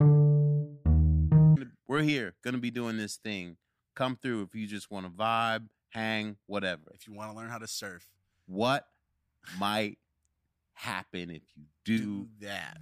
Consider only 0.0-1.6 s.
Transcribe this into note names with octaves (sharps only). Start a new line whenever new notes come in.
D3
D#2
D#3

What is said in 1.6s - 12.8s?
gonna we're here, gonna be doing this thing. Come through if you just want to vibe, hang, whatever. if you want to learn how to surf, What might happen if you do, do that.